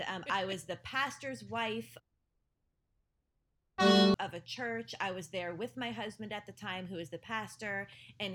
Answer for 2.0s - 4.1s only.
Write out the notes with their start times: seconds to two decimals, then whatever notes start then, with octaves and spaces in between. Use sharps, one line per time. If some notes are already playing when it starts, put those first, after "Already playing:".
3.79 G3 A3 F#4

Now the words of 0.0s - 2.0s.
um, I was the pastor's wife